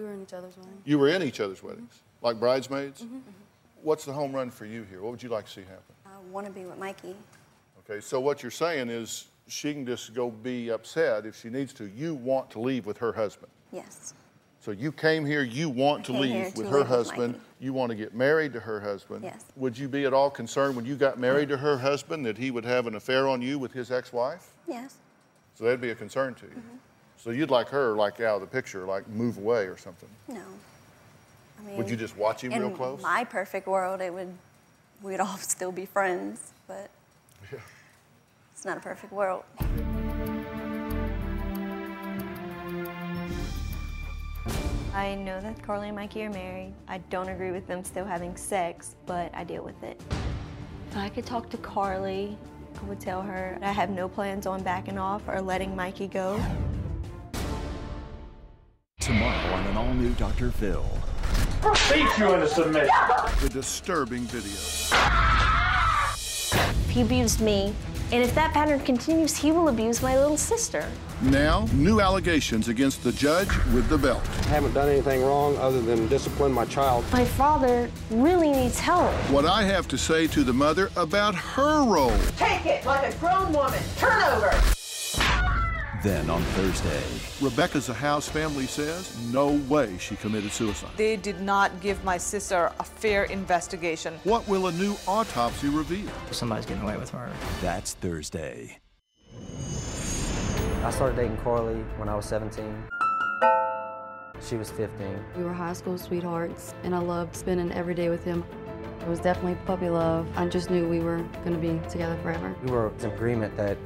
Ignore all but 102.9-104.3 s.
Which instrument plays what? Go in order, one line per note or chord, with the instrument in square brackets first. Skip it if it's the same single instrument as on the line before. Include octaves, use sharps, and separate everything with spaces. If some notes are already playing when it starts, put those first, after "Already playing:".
Already playing: [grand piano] F6
E6
F6
[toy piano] C5 E5 A5 [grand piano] E6